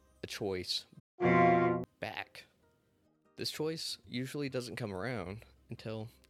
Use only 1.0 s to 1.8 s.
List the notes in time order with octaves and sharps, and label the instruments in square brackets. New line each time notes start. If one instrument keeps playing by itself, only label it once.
[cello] F2 B2 [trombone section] F4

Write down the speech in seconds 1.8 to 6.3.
back. This choice usually doesn't come around until